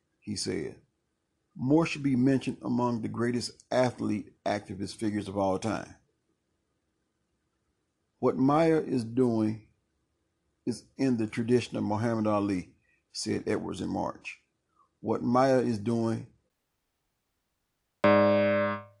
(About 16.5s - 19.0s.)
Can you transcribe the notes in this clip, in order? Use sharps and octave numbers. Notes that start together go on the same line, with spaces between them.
G#2 D5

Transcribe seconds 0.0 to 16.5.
he said, Moore should be mentioned among the greatest athlete activist figures of all time. What Maya is doing is in the tradition of Muhammad Ali, said Edwards in March. What Maya is doing